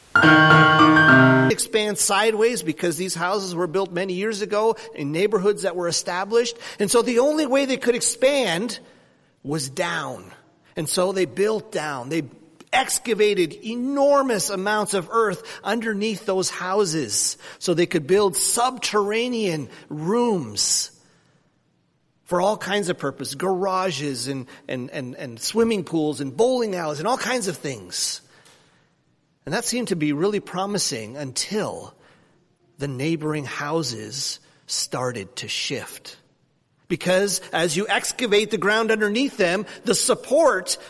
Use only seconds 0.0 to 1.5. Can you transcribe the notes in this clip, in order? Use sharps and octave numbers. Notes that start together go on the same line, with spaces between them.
F6
D#3 G6
D#3 F6
D#3 D6
G6
C3 F6